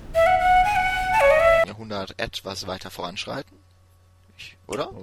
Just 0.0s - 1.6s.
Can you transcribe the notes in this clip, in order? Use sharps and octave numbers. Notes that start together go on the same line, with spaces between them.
E5
F#5
F#5
G#5
F#5
A5
C#5
D#5
E5